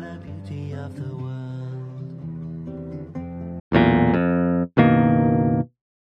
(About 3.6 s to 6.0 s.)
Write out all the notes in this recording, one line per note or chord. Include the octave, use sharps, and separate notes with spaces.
E1 B1 E2 A#2
F2
F#1 B2 D#3 A#3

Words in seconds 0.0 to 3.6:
the beauty of the world.